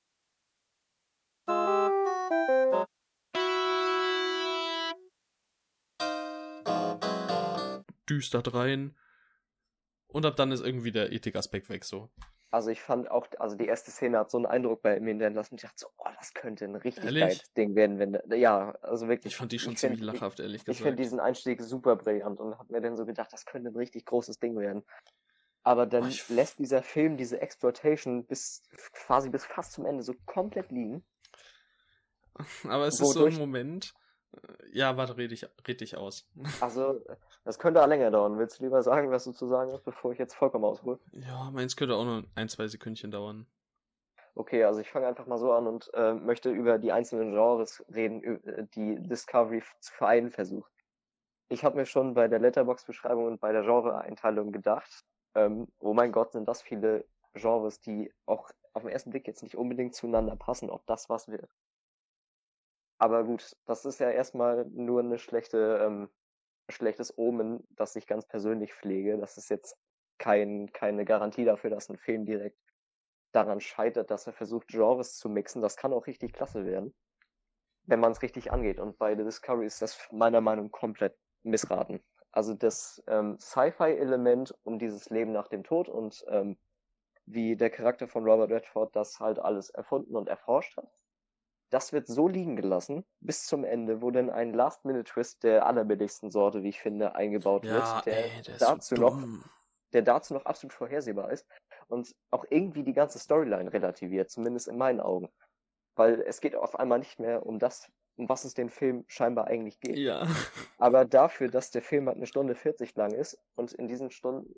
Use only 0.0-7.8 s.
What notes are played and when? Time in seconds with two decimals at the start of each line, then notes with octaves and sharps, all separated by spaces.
1.48 G#3 F4 E6
1.67 G4
2.05 F#4
2.31 E4 G5
2.48 C4
2.72 F#3 G#3
3.35 E4 F#4 E5
6.00 D#4 C5 F5 D6 D#6
6.66 E2 G#2 B2 F3
7.02 F#3 G#3 C4 E4 B4
7.29 G2 D3 F3 D4
7.55 C2 D4